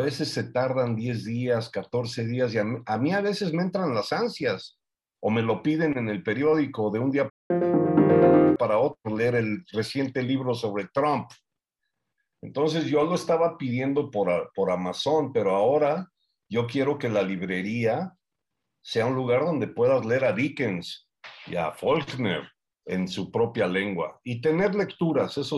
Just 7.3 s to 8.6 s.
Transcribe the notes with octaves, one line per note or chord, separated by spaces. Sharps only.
F3
F3
D#3
F3
D#3 G3
F3 A#3
C4 F4
D#4 G4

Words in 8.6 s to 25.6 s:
para otro leer el reciente libro sobre Trump. Entonces yo lo estaba pidiendo por, por Amazon, pero ahora yo quiero que la librería sea un lugar donde puedas leer a Dickens y a Faulkner en su propia lengua y tener lecturas, eso